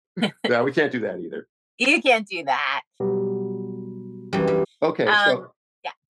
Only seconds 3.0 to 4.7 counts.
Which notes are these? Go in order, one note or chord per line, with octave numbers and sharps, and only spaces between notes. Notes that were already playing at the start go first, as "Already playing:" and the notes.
Already playing: B2 F#3 G3
F#2 E3 G3
G3